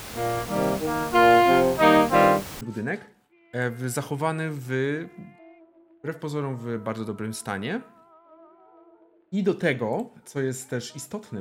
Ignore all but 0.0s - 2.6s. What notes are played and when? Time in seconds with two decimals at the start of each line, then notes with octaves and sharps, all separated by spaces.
0.15 A#2 A#3
0.48 C3 D#3 G3 A#3
0.81 D#3 A#3
1.13 A#2 A#3 F4
1.46 C3 F3 C4
1.78 D#3 G3 A#3 D#4
2.11 G2 D#3 G3 C4 F4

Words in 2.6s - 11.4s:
budynek, e, zachowany w, wbrew pozorom, w bardzo dobrym stanie. I do tego, co jest też istotne,